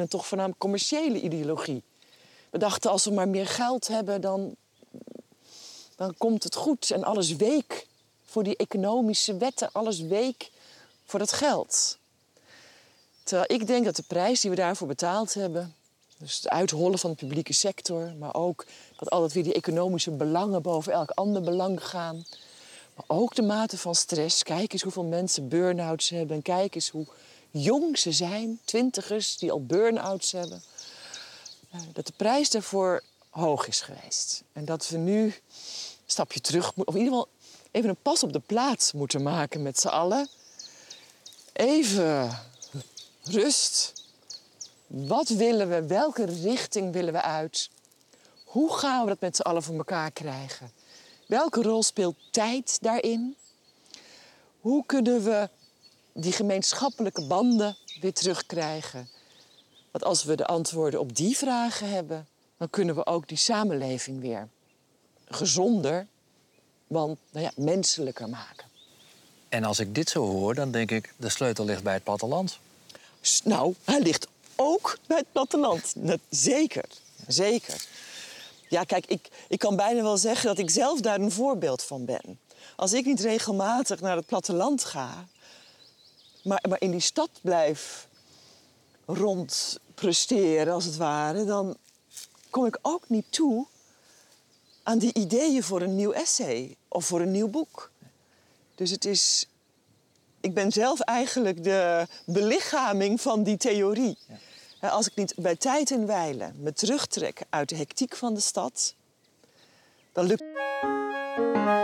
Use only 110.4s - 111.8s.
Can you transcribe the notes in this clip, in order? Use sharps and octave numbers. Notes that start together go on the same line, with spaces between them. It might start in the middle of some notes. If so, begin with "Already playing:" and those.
Already playing: D#4
C#5 G#5
C#4 G#4
C#5 G#5
A#3 C#4
G#3
G#4 D#5 G#5